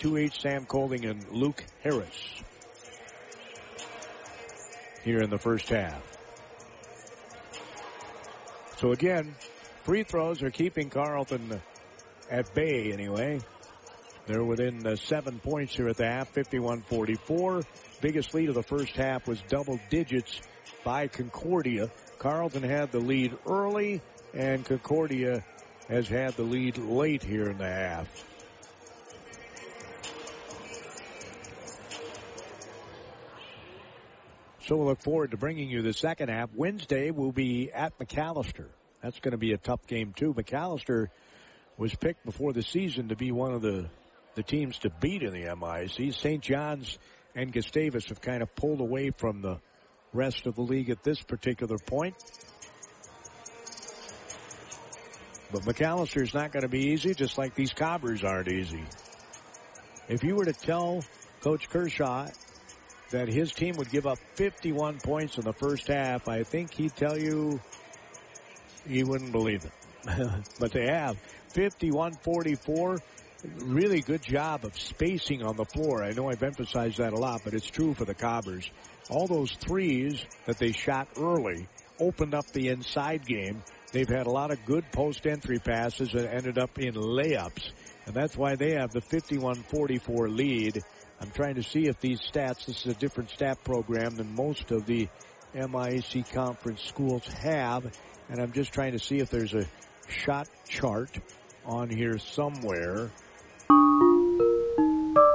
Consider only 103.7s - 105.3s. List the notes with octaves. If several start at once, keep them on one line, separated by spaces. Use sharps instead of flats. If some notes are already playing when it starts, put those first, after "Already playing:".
Already playing: D4 C#6 D#6
F4
A#4
D#4
D5 D6 E6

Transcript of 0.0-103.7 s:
two each, Sam Colding and Luke Harris. Here in the first half. So again, free throws are keeping Carleton at bay anyway. They're within uh, seven points here at the half, 51-44. Biggest lead of the first half was double digits by Concordia. Carleton had the lead early, and Concordia has had the lead late here in the half. So we'll look forward to bringing you the second half. Wednesday will be at Macalester. That's going to be a tough game too. Macalester was picked before the season to be one of the the teams to beat in the MIC. St. John's and Gustavus have kind of pulled away from the rest of the league at this particular point. But Macalester's not going to be easy, just like these Cobbers aren't easy. If you were to tell Coach Kershaw that his team would give up 51 points in the first half, I think he'd tell you he wouldn't believe it. but they have 51-44 really good job of spacing on the floor. I know I've emphasized that a lot, but it's true for the Cobbers. All those threes that they shot early opened up the inside game. They've had a lot of good post entry passes that ended up in layups. And that's why they have the 51-44 lead. I'm trying to see if these stats, this is a different stat program than most of the MIAC conference schools have. And I'm just trying to see if there's a shot chart on here somewhere